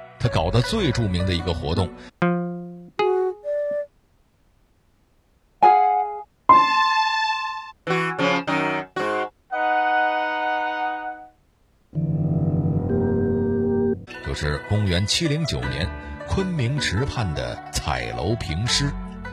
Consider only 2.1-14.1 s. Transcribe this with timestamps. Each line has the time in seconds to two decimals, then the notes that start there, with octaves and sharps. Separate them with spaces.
2.22 F3
2.99 F#4 G#4
3.45 D5
5.63 G#4 F5 F#5 G#5
6.49 A5 C6
7.87 E3 F#4
8.19 C#3 F3 C#4
8.47 F#2 D#3 D#4
8.96 G#2 F#4
9.53 D#4 B4 D#5 F#5
11.95 F1 G2 D3 E3
12.90 A#3 G4